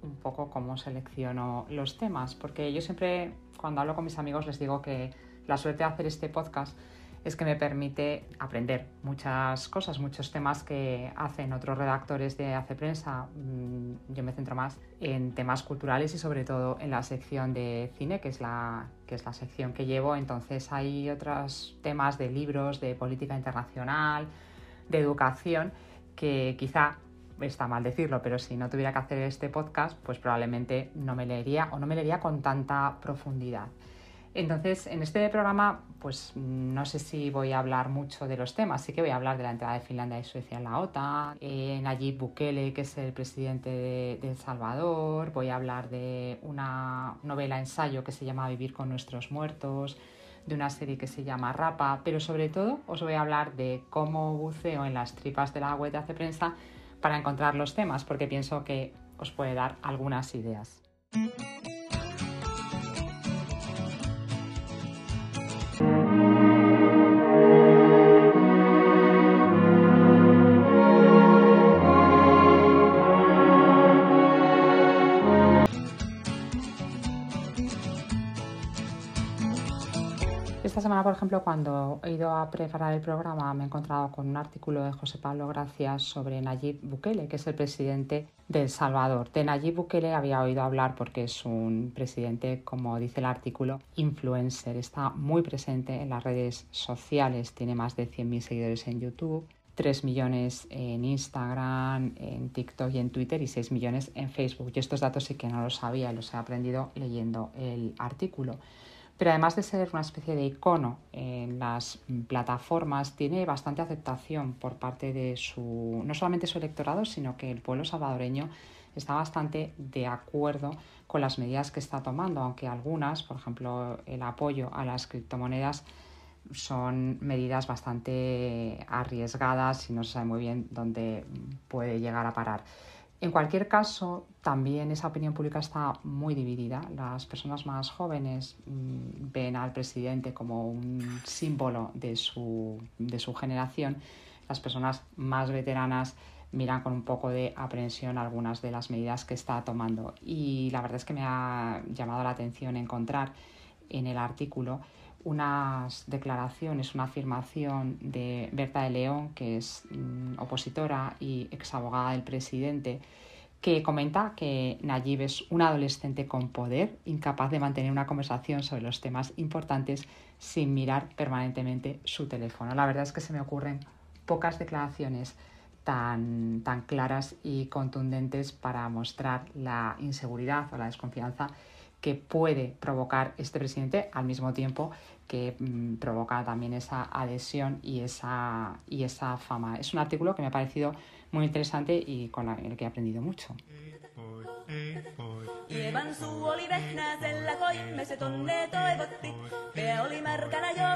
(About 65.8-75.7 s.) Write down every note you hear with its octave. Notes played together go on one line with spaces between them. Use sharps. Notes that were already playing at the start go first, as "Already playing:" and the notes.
Already playing: G#2 D#3 A#3
A#2 G#3 D#4
D#3 A#3 D#4 G#4
F#3 B3 D#4 F#4
G#2 F3 B3 F4
F3 G#3 C#4 F4 A#4
F2 D#3 G#3 C#4 F4
D#3 F#3 C#4
D#3 F#3 C#4 F#4
F2 C#3 F3 G#3 D#4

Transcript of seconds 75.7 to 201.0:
Esta semana, por ejemplo, cuando he ido a preparar el programa, me he encontrado con un artículo de José Pablo Gracias sobre Nayib Bukele, que es el presidente de El Salvador. De Nayib Bukele había oído hablar porque es un presidente, como dice el artículo, influencer. Está muy presente en las redes sociales, tiene más de 100.000 seguidores en YouTube. 3 millones en Instagram, en TikTok y en Twitter y 6 millones en Facebook. Y estos datos sí que no los sabía, los he aprendido leyendo el artículo pero además de ser una especie de icono en las plataformas, tiene bastante aceptación por parte de su, no solamente su electorado, sino que el pueblo salvadoreño está bastante de acuerdo con las medidas que está tomando, aunque algunas, por ejemplo, el apoyo a las criptomonedas, son medidas bastante arriesgadas y no se sabe muy bien dónde puede llegar a parar. En cualquier caso, también esa opinión pública está muy dividida. Las personas más jóvenes mm, ven al presidente como un símbolo de su, de su generación. Las personas más veteranas miran con un poco de aprensión algunas de las medidas que está tomando. Y la verdad es que me ha llamado la atención encontrar en el artículo unas declaraciones, una afirmación de Berta de León, que es mm, opositora y exabogada del presidente, que comenta que Nayib es un adolescente con poder, incapaz de mantener una conversación sobre los temas importantes sin mirar permanentemente su teléfono. La verdad es que se me ocurren pocas declaraciones tan, tan claras y contundentes para mostrar la inseguridad o la desconfianza que puede provocar este presidente al mismo tiempo que mm, provoca también esa adhesión y esa, y esa fama. Es un artículo que me ha parecido muy interesante y con el que he aprendido mucho.